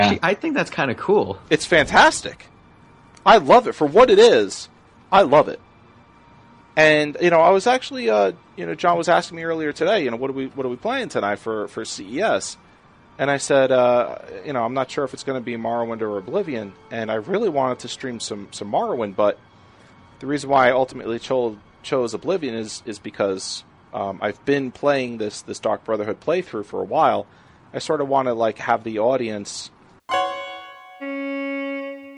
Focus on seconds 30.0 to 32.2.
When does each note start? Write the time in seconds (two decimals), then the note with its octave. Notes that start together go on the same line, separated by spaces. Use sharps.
30.09 C#5 F#5 C6
31.01 C#4